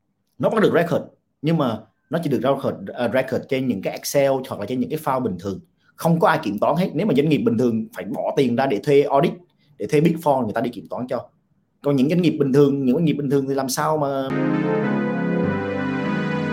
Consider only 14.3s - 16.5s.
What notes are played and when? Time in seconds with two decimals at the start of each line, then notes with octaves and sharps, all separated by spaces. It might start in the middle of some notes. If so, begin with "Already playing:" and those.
Already playing: D3 F3 G#3 C4 D#4
14.53 A4
14.82 C#3 F3 G#3 B3 B4
15.42 G2 D3 G3 C4
16.03 F#2 D#3 G#3 B3